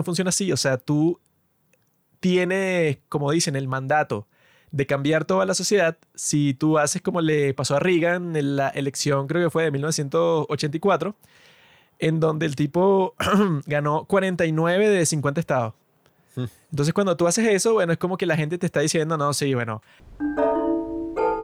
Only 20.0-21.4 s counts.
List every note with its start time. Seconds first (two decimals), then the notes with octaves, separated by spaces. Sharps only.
20.20 D4
20.37 C#4 A4 D5 E5 A#5
20.55 E4
21.16 G4 A4 B4 G#5 A5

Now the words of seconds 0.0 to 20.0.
funciona así, o sea, tú tienes, como dicen, el mandato de cambiar toda la sociedad si tú haces como le pasó a Reagan en la elección, creo que fue de 1984, en donde el tipo ganó 49 de 50 estados. Entonces, cuando tú haces eso, bueno, es como que la gente te está diciendo, no, sí, bueno,